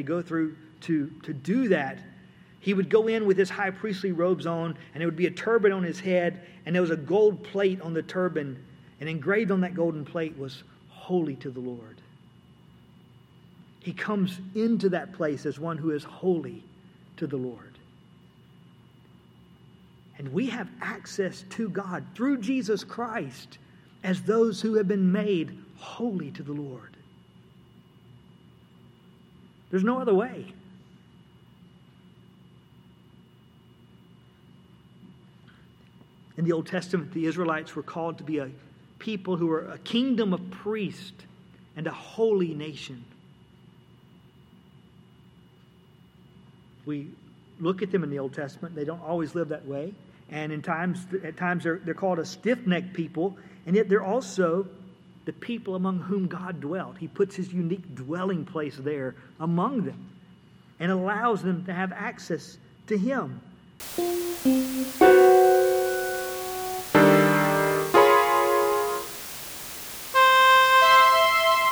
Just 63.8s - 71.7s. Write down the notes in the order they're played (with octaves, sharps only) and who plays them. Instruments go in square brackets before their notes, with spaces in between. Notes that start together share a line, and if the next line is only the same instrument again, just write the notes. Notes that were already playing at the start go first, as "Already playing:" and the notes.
[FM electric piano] F4
C4
[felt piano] F#4 [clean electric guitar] B4 C5 F#5
[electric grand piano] D#3 G3 D4 A4
F4 G#4 A#4 C#5 B5
[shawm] C5
[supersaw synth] E5 C6